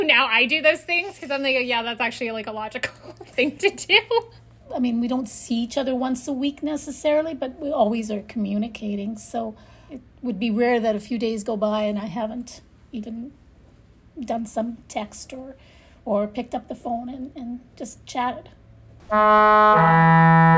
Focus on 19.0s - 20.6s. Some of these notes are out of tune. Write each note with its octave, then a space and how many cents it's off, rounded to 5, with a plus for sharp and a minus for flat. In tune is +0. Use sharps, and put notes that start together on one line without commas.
G#3 +40
E3 -10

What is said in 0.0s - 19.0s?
Now I do those things because I'm like, oh, yeah, that's actually like a logical thing to do. I mean, we don't see each other once a week necessarily, but we always are communicating. So it would be rare that a few days go by and I haven't even done some text or or picked up the phone and, and just chatted.